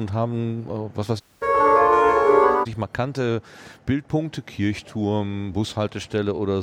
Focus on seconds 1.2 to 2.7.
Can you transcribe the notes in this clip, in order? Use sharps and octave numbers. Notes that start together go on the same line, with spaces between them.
A#4 C#5
A4
D4
A#4
F4 A4
A4 A#4
A4
C#5
G#4
D4 G4
B3